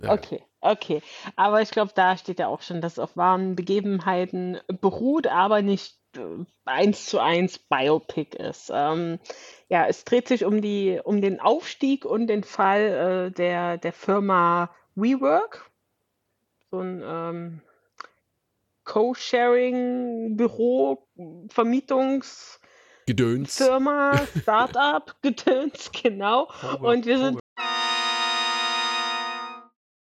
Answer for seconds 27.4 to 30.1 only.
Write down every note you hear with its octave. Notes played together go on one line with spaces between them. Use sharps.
A#3 B3 F4 A#5 D#6